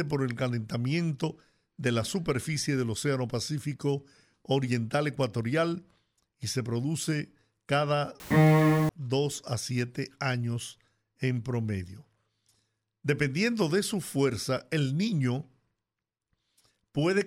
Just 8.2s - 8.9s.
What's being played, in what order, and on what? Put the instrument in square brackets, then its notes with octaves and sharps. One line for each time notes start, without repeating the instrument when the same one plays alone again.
[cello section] D#3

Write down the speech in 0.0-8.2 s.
por el calentamiento de la superficie del Océano Pacífico Oriental Ecuatorial y se produce cada